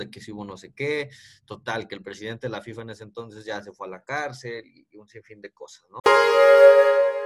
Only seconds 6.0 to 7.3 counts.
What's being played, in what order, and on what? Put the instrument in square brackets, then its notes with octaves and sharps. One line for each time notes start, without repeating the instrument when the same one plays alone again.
[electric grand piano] G#4 A#4 C6 [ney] C#5